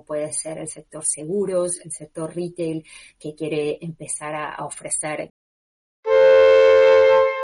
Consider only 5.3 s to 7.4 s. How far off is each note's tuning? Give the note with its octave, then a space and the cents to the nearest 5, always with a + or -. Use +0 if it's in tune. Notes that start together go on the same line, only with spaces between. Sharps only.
A4 +15 C5 +20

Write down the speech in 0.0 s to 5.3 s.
puede ser el sector seguros, el sector retail, que quiere empezar a, ofrecer